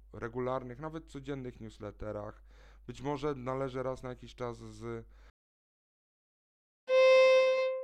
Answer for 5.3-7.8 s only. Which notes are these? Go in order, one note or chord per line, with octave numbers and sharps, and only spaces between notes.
C5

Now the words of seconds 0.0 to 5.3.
regularnych, nawet codziennych newsletterach. Być może należy raz na jakiś czas z